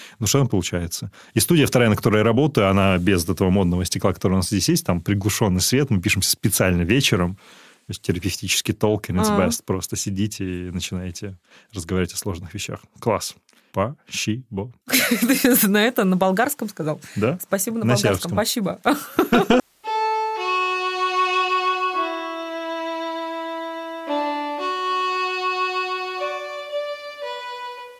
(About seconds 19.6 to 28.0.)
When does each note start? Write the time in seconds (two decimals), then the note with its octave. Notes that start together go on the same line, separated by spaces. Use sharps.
19.84 A4
20.38 F#4
21.95 E4
24.07 D4
24.60 F#4
26.18 D5
26.70 D5
27.23 B4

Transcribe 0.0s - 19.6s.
душевно получается. И студия вторая, на которой я работаю, она без этого модного стекла, который у нас здесь есть, там приглушенный свет, мы пишемся специально вечером. То есть терапевтический толк, and it's best. Просто сидите и начинаете разговаривать о сложных вещах. Класс. Спасибо. Ты на это на болгарском сказал? Да. Спасибо на, на болгарском. Спасибо.